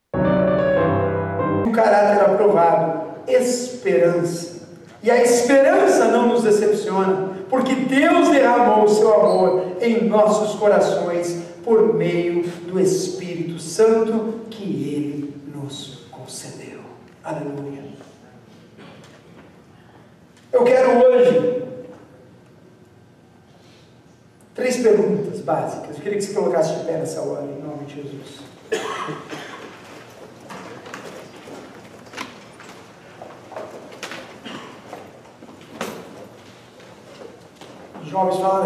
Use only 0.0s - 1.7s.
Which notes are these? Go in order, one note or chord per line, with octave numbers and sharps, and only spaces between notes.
D2 C3 D#3 F#3 C#5
D5
C#5
D5
C#5
G2 E3 G3 C5
B4
G2 D#3 G3 C5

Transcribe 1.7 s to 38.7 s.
o caráter aprovado, esperança. E a esperança não nos decepciona, porque Deus derramou o seu amor em nossos corações por meio do Espírito Santo que Ele nos concedeu. Aleluia. Eu quero hoje três perguntas básicas. Eu queria que você colocasse de pé nessa hora, em nome de Jesus. Jovens falaram